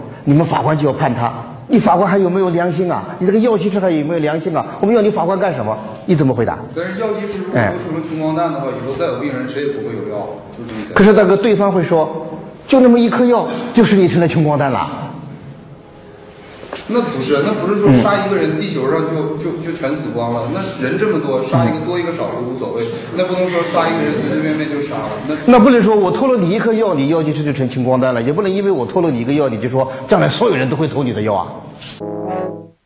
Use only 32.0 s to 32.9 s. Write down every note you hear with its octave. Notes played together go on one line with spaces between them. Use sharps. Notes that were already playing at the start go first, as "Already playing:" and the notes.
Already playing: G#2 E3
F#3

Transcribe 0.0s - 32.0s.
你们法官就要判他。你法官还有没有良心啊？你这个药剂师还有没有良心啊？我们要你法官干什么？你怎么回答？但是药剂师如果成了穷光蛋的话，以后再有病人谁也不会有药，就这么简单。可是那个对方会说，就那么一颗药，就是你成了穷光蛋了。那不是，那不是说杀一个人，地球上就就就全死光了。那人这么多，杀一个多一个少一个无所谓。那不能说杀一个人随随便便就杀了。那那不能说我偷了你一颗药，你药剂师就成穷光蛋了，也不能因为我偷了你一个药，你就说将来所有人都会偷你的药啊。